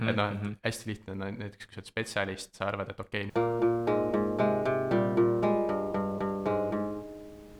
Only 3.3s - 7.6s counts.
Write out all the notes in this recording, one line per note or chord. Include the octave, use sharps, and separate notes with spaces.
A#2 A#3
A#2
G#2 G#3
G#2
C3 G#3
C3
A#2 G3
A#2
G3 G#3
G2
G2
G2
G#2 G#3
G#2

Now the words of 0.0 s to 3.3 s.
-hmm. et noh, hästi lihtne on näiteks, kui sa oled spetsialist, sa arvad, et okei okay,,